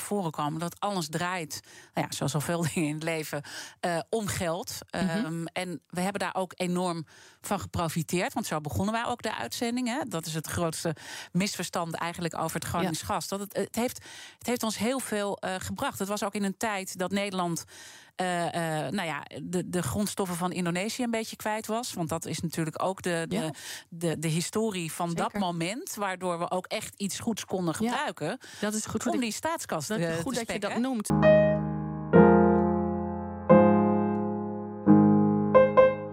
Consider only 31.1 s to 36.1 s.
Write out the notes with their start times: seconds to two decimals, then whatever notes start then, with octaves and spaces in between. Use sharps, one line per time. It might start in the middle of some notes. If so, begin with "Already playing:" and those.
Already playing: D#2 D#3 G#3
31.23 D#5
32.13 F2 F3 G#3 A#4
33.49 G#2 F3 G#3 C5
34.86 G#2 D#3 G#3
35.55 C5
35.77 C5